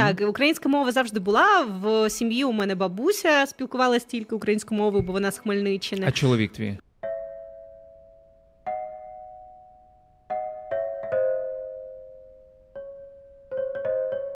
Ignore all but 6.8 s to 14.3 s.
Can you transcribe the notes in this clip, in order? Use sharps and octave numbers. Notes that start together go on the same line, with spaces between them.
C#5 E5
D#5 F#5
D#5 F#5
C#5 E5
E5
C5 D#5
C#5
C5
C#5
C#5
C5 D#5
C#5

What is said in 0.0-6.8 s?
Так, українська мова завжди була. В сім'ї у мене бабуся спілкувалася тільки українською мовою, бо вона з Хмельниччини. А чоловік твій?